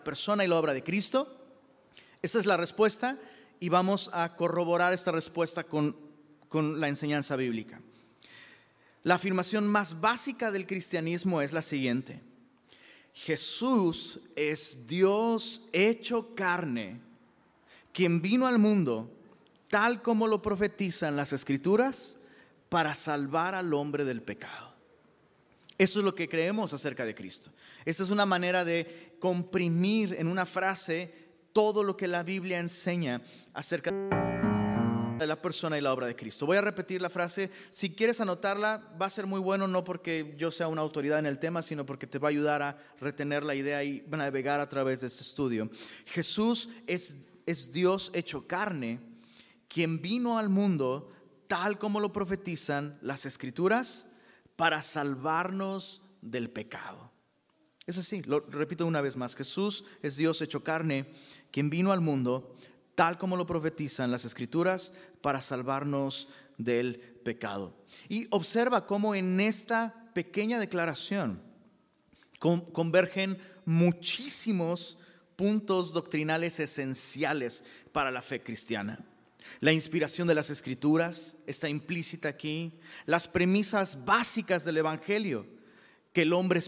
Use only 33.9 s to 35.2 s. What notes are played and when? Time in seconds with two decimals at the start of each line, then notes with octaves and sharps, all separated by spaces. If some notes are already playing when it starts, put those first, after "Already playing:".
Already playing: G3
34.12 A#1
34.43 G#2
34.75 A#2